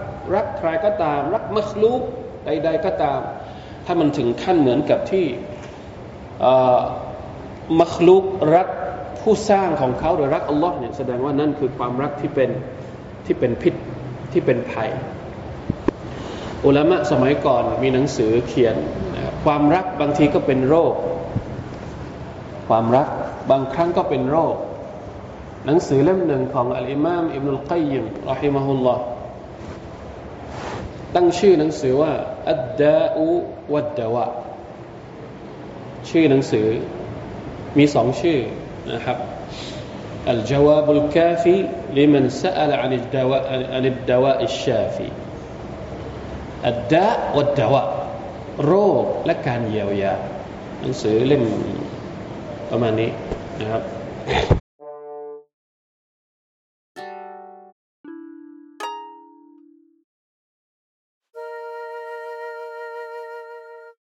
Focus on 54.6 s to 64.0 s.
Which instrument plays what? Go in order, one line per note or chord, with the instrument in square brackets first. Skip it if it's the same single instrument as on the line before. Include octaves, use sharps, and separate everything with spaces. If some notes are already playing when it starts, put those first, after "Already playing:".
[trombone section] D3
[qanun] G3 F#4 A4
[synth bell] D4 E4
[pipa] G#4 A#5
[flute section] A#4 D#5 F6